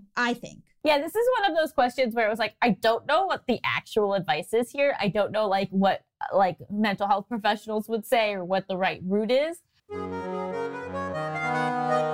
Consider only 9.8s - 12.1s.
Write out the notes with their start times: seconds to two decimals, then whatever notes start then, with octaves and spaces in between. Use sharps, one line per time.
9.90 F#2 G#4
10.11 A#4
10.21 F#3
10.32 G#4
10.51 C#3 A#4
10.72 B4
10.82 F#2
10.93 C#5
11.13 D#3 D#5
11.34 F5
11.44 B3
11.54 F#5
11.76 D#3
11.90 D#5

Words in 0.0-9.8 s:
I think. Yeah, this is one of those questions where it was like, I don't know what the actual advice is here. I don't know like what like mental health professionals would say or what the right route is.